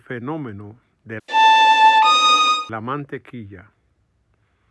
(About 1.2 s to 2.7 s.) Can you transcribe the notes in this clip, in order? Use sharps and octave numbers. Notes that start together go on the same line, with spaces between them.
A5
D#6